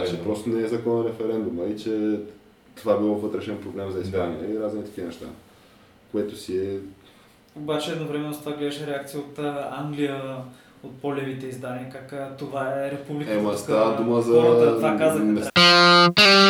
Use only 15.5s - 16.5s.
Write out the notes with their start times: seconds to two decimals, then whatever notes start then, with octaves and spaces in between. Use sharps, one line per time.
15.57 F3
16.18 G#3
16.25 G3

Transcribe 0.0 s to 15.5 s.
че референдум. просто не е закон референдума и че това било вътрешен проблем за Испания и разни такива неща. Което си е... Обаче едновременно с това гледаше реакция от Англия, от по-левите издания, как това е република. Ема става дума за... Хората, това казаха, не трябва.